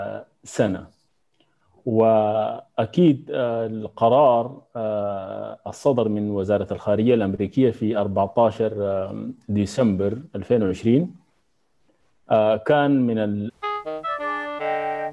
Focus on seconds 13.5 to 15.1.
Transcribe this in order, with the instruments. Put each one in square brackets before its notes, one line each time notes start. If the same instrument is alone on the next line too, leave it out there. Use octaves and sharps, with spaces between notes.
[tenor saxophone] G#4
D#3
[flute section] D5 [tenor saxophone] E5
[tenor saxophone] D4 [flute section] G#4 D5
[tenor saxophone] D3 [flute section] D#5 G5